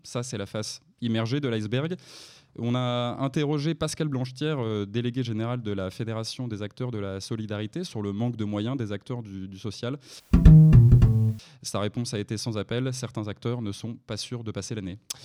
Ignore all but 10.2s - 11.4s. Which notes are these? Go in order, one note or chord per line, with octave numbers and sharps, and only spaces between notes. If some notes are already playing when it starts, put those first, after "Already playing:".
E3
D#3
A#2
A#2
A2